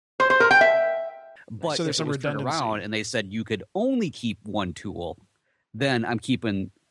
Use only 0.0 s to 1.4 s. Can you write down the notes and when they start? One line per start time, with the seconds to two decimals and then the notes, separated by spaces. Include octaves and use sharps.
0.20 C5
0.30 C5
0.40 A#4
0.51 G5
0.61 E5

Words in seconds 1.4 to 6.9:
But So there's if some it was turned redundancy. around and they said you could only keep one tool, then I'm keeping